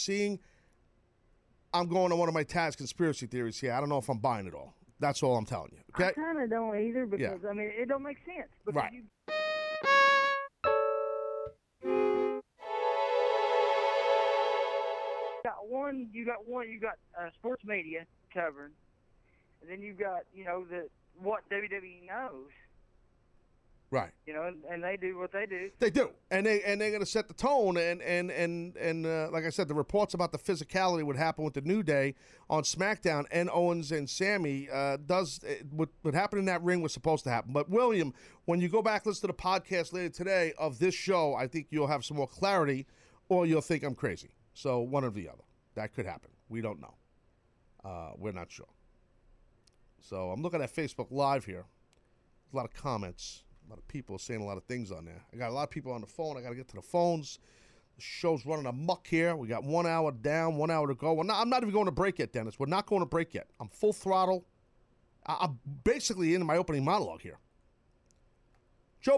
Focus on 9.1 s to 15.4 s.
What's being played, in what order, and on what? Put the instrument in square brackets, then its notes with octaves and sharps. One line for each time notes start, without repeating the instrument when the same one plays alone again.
[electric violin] D#5
C#5
[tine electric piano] A4 C#5 D5 E6
[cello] C4 G#4 [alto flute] F#4
[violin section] G#4 A4 B4 C#5 E5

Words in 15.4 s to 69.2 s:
got one, you got one, you got uh, sports media covering, and then you've got you know the what WWE knows, Right. you know, and, and they do what they do. They do, and they and they're going to set the tone. And and and and uh, like I said, the reports about the physicality would happen with the New Day on SmackDown and Owens and Sami uh, does uh, what what happened in that ring was supposed to happen. But William, when you go back listen to the podcast later today of this show, I think you'll have some more clarity, or you'll think I'm crazy. So one or the other, that could happen. We don't know. Uh, we're not sure. So I'm looking at Facebook Live here. There's a lot of comments. A lot of people saying a lot of things on there. I got a lot of people on the phone. I got to get to the phones. The show's running amok here. We got one hour down, one hour to go. Not, I'm not even going to break yet, Dennis. We're not going to break yet. I'm full throttle. I, I'm basically in my opening monologue here. Joe